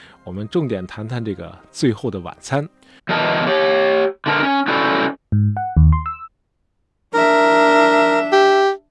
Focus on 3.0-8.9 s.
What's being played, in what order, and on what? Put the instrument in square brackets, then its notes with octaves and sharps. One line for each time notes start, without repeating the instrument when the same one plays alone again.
[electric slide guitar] E2 B2 E3 A#4 D#5 A5
G4 C#5
D3 D4 A#4
C#4
C#4 E4 F#4 A4 C5 D5
[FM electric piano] G#2
F#5
D#2
C6
E6
[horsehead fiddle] D4 E5 [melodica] A#4
[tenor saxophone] G4